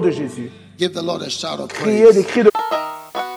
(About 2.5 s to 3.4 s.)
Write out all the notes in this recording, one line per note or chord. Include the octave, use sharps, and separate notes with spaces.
A4 A#4
D#3 G#4 A#4 D#5 E5
B3 F#4 A4 F#5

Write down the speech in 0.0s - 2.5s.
de Jésus. Give the Lord a shout of Criez des cris de